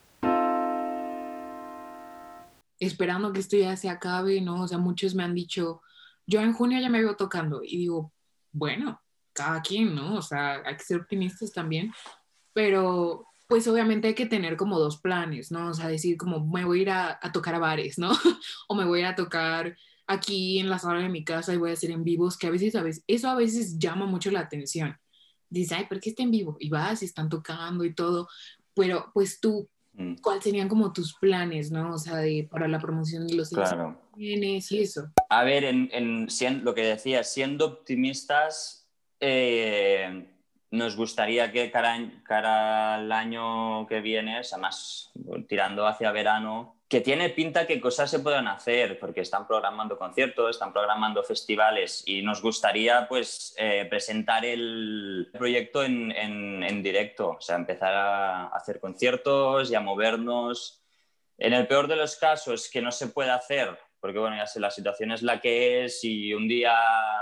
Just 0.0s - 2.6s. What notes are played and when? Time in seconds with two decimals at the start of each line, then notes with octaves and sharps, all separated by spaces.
0.23 C4 D#4 F4 A4